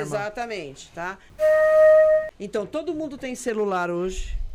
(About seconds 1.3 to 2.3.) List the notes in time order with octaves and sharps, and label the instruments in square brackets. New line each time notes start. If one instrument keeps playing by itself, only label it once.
[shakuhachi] D#5